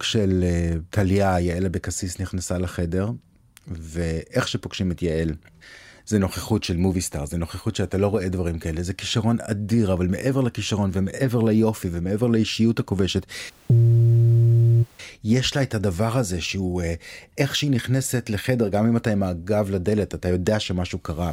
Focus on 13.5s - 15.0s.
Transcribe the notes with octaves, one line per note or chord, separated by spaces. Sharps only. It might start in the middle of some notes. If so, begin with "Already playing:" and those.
A#2